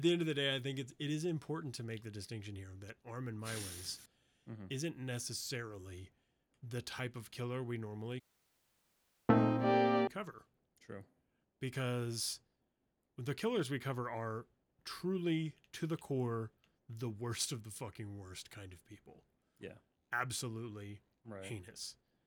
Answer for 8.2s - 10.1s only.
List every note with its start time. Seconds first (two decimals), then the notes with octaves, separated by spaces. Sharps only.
9.29 A#2 A3 C4 D#4
9.62 A#3 G4 D5